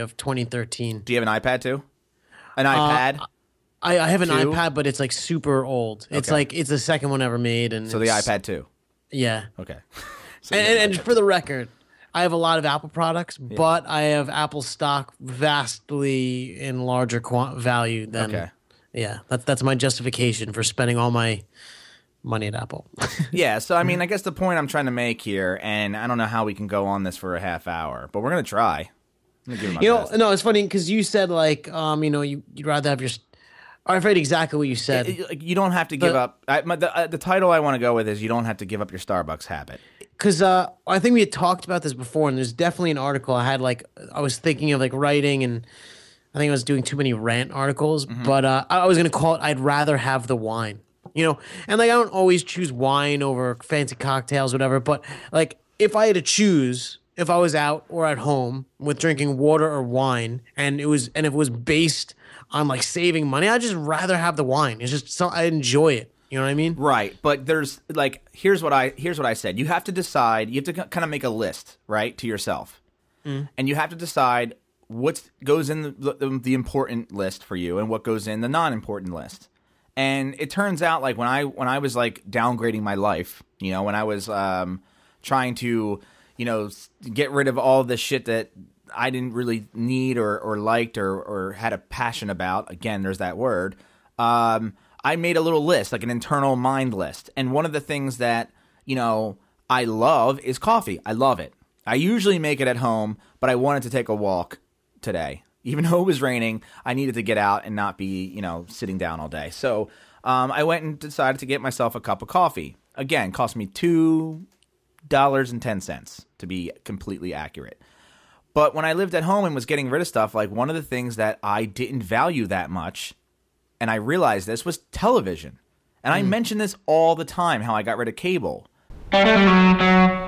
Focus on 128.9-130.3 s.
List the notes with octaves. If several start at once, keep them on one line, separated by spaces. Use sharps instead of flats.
G3
A3
G3
F#3
F#3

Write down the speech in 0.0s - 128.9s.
of 2013. Do you have an iPad too? An iPad. I, I have an Two? iPad, but it's like super old. It's Okay. like it's the second one ever made, and so the it's- iPad too. Yeah, Okay. So and, and, an and for the record, I have a lot of Apple products, but I have Apple stock vastly in larger quant- value than. Okay. Yeah, that's that's my justification for spending all my money at Apple. Yeah, so I mean, I guess the point I'm trying to make here, and I don't know how we can go on this for a half hour, but we're gonna try. I'm gonna give it my you know, best. no, it's funny because you said like, um, you know, you you'd rather have your. I'm afraid exactly what you said. It- like, you don't have to give But- up. I, my, the, uh, the title I want to go with is "You don't have to give up your Starbucks habit." because uh, I think we had talked about this before, and there's definitely an article I had like I was thinking of like writing, and I think I was doing too many rant articles, but uh, I I was gonna call it "I'd rather have the wine," you know, and like I don't always choose wine over fancy cocktails, whatever, but like if I had to choose. If I was out or at home with drinking water or wine, and it was and if it was based on like saving money, I'd just rather have the wine. It's just so I enjoy it. You know what I mean? Right, but there's like here's what I here's what I said. You have to decide. You have to kind of make a list, right, to yourself, and you have to decide what goes in the, the the important list for you and what goes in the non-important list. And it turns out like when I when I was like downgrading my life, you know, when I was um, trying to you know get rid of all the shit that I didn't really need or or liked or or had a passion about. Again, there's that word. Um, I made a little list, like an internal mind list. And one of the things that, you know, I love is coffee. I love it. I usually make it at home, but I wanted to take a walk today. even though it was raining, I needed to get out and not be, you know, sitting down all day. So um, I went and decided to get myself a cup of coffee. Again, cost me two dollars and ten cents to be completely accurate. But when I lived at home and was getting rid of stuff, like one of the things that I didn't value that much, and I realized this was television. And I hmm. mention this all the time how I got rid of cable.